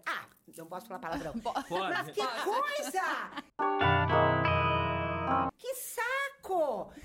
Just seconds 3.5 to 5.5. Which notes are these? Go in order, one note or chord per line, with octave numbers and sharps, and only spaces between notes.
D4 G4 C#5
F#2 B2 D#3 D4 D5 F5 F#5 B5
G#3 A#3 C4 E4 C#5
F2 E4 D#5 E5
C4 C#4